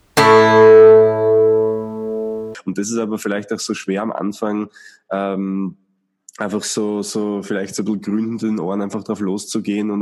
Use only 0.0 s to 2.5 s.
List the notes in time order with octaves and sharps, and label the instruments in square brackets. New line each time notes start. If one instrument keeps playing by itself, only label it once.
[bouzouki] A2 E4